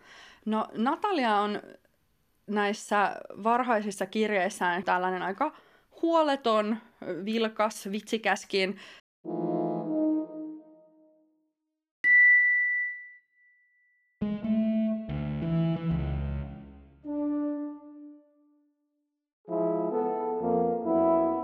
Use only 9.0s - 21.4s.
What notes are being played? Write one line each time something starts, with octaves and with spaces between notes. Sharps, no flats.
E3 F3 G#3 A3 D#4 F4
D#4
B6
G#3
A3
D2
E3
E3
C#2
D4
F3 G#3 E4 G#4
B3 A4
F2 A#3
F#2 B3 E4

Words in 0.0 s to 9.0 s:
No Natalia on näissä varhaisissa kirjeissään tällainen aika huoleton, vilkas, vitsikäskin